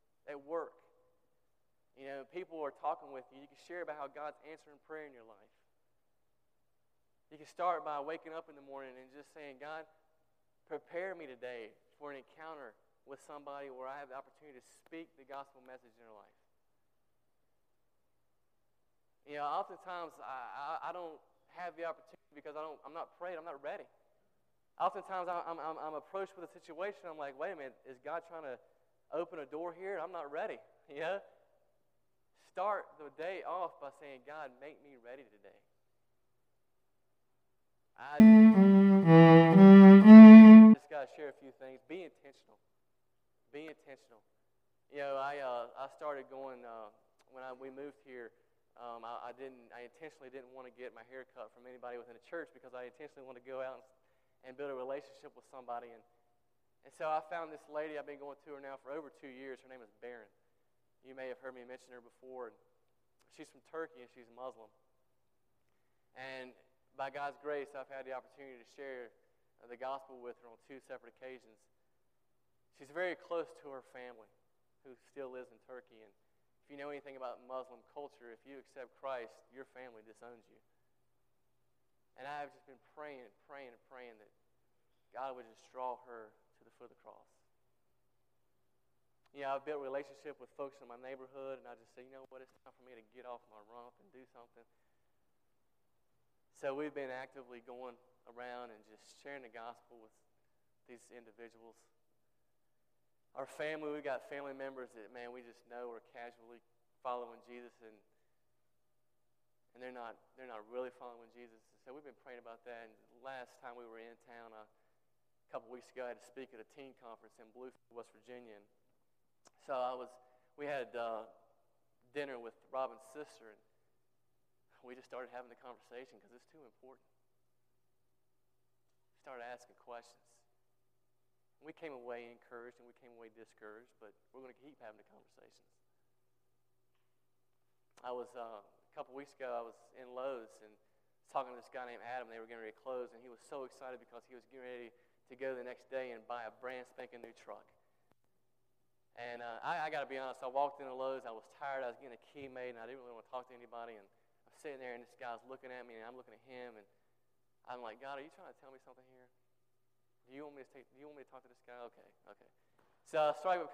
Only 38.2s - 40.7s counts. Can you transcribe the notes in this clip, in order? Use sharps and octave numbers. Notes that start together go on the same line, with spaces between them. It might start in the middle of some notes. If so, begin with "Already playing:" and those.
Already playing: A3
G3
E3
G3
A3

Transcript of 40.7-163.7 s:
just got to share a few things. Be intentional. Be intentional. You know, I, uh, I started going, uh, when I, we moved here, um, I, I, didn't, I intentionally didn't want to get my hair cut from anybody within the church because I intentionally wanted to go out and, and build a relationship with somebody. And, and so I found this lady. I've been going to her now for over two years. Her name is Baron. You may have heard me mention her before. And she's from Turkey and she's Muslim. And by God's grace, I've had the opportunity to share the gospel with her on two separate occasions. She's very close to her family, who still lives in Turkey. And if you know anything about Muslim culture, if you accept Christ, your family disowns you. And I've just been praying and praying and praying that God would just draw her to the foot of the cross. Know, I've built a relationship with folks in my neighborhood, and I just say, you know what, it's time for me to get off my rump and do something. So we've been actively going around and just sharing the gospel with these individuals. Our family, we've got family members that, man, we just know are casually following Jesus and and they're not they're not really following Jesus. So we've been praying about that. And last time we were in town, uh, a couple weeks ago, I had to speak at a teen conference in Bluefield, West Virginia. And so I was we had uh, dinner with Robin's sister, and we just started having the conversation because it's too important. Started asking questions. We came away encouraged and we came away discouraged, but we're going to keep having the conversations. I was, uh, a couple weeks ago, I was in Lowe's and talking to this guy named Adam. They were getting ready to close, and he was so excited because he was getting ready to go the next day and buy a brand spanking new truck. And uh, I, I got to be honest, I walked into Lowe's, I was tired, I was getting a key made, and I didn't really want to talk to anybody. And I'm sitting there, and this guy's looking at me, and I'm looking at him, and I'm like, God, are you trying to tell me something here? Do you want me to take, do you want me to talk to this guy? Okay, okay. So I strike up a